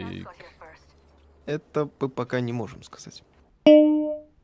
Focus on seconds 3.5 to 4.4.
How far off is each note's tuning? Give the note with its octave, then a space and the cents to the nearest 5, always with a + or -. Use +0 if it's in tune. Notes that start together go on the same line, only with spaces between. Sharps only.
D#4 -45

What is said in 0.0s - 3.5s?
Это мы пока не можем сказать.